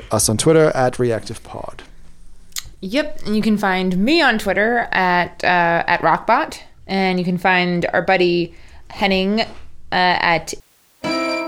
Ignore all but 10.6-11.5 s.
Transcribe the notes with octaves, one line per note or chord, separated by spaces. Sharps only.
C4 D#4 E4 D7